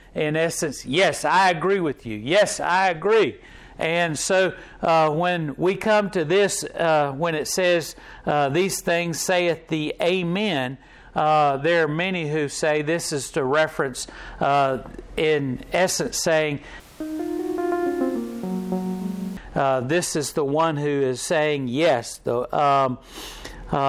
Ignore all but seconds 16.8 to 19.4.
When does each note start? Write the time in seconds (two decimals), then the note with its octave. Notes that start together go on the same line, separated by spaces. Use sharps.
17.00 D#4
17.19 F4
17.39 F#4
17.58 F4
17.72 F4
17.86 C#4
18.01 C4
18.15 A#3
18.43 F#3
18.72 F#3
19.02 G#3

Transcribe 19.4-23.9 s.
uh, This is the one who is saying yes. The, um,